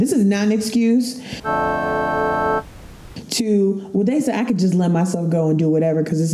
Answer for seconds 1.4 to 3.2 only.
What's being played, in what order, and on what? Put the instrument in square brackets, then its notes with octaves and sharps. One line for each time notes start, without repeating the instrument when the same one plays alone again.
[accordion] F2 D3 A3 A4 E6 G6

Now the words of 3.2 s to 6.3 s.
to, well, they say I could just let myself go and do whatever because it's